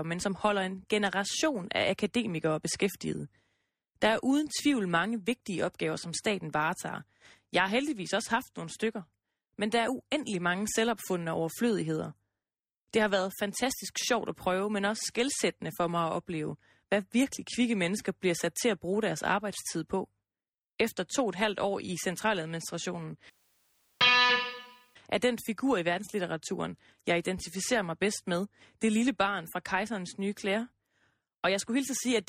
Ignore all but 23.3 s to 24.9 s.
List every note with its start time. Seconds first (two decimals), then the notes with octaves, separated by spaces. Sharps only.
24.01 B3